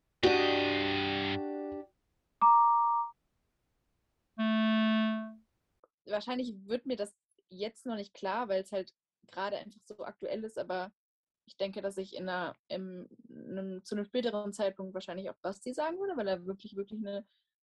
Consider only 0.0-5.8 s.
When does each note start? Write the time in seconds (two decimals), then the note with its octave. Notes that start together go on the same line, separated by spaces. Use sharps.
0.23 G2 D4 F#4 G4 D#5
2.41 A#5 D6
4.39 A3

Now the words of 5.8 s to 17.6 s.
wahrscheinlich wird mir das jetzt noch nicht klar, weil es halt gerade einfach so aktuell ist, aber ich denke, dass ich in einer, im, einem, zu einem späteren Zeitpunkt wahrscheinlich auch Basti sagen würde, weil er wirklich, wirklich eine